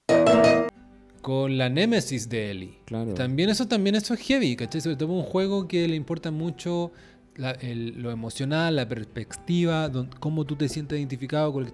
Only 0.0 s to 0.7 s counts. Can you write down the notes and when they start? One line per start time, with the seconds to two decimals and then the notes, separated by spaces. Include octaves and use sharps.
0.09 E2 D#5
0.26 E5
0.33 A#3
0.44 D#5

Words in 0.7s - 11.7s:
con la némesis de Ellie. Claro. También eso también eso es heavy, ¿cachai? Sobre todo un juego que le importa mucho la- el- lo emocional, la perspectiva, don- cómo tú te sientes identificado con el que